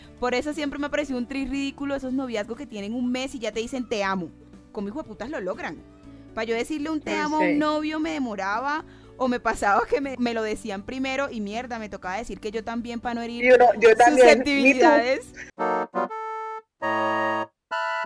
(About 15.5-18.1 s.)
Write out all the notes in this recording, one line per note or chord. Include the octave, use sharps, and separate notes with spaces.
F#3 A#3 D#4 A4
F#3 G3 B3 F4
A4
A2 C#5 D#5 A#5
E5 A5 B5 F6 F#6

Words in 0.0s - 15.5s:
Por eso siempre me ha parecido un tris ridículo esos noviazgos que tienen un mes y ya te dicen te amo. Como hijo de putas lo logran. Para yo decirle un te amo a un novio me demoraba o me pasaba que me, me, lo decían primero y mierda, me tocaba decir que yo también para no herir yo, yo susceptibilidades.